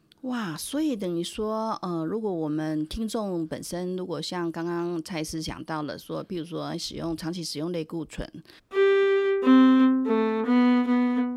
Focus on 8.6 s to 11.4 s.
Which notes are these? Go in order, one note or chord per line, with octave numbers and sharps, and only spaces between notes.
G4
C4
A3
B3
B3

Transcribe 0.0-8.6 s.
哇，所以等于说，呃，如果我们听众本身如果像刚刚蔡司讲到了说，比如说使用长期使用类固醇。